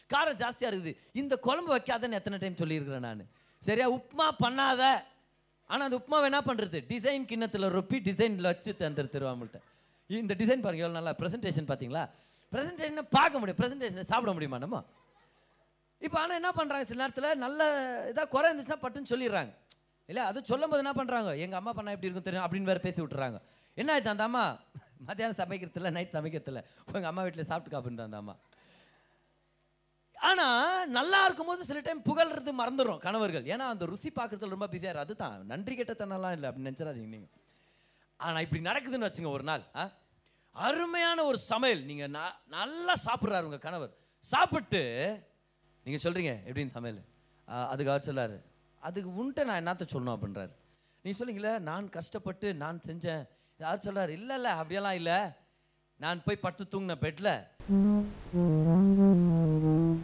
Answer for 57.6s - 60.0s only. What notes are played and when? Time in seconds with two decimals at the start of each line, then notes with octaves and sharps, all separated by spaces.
57.68 G3
57.84 G#3
58.32 F3
58.48 D#3
58.65 E3
58.75 F#3
58.80 G3
58.96 G3
59.13 F3
59.29 E3
59.45 D#3
59.61 D#3
59.77 E3